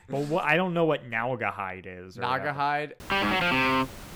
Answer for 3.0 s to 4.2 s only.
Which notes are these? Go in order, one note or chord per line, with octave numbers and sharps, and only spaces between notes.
G3
G#2
F#3
F3
C3